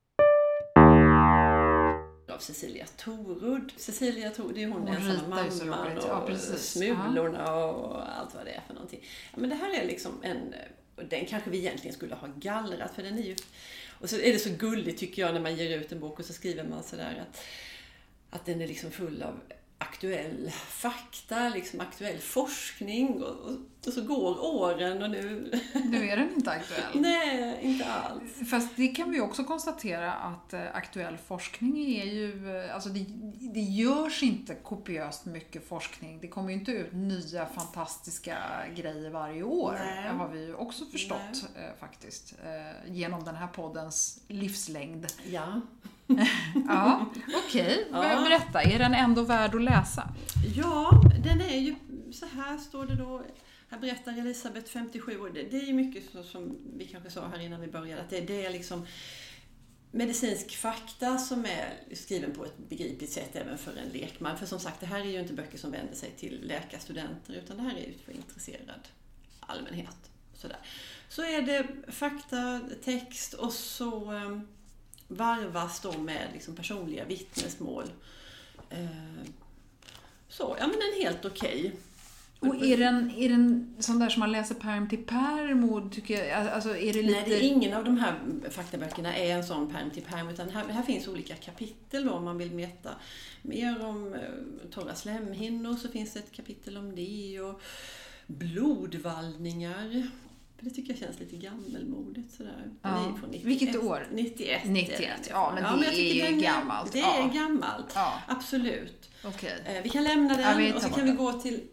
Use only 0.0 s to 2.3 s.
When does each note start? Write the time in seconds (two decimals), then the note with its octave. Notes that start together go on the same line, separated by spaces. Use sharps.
0.19 D5
0.76 D#2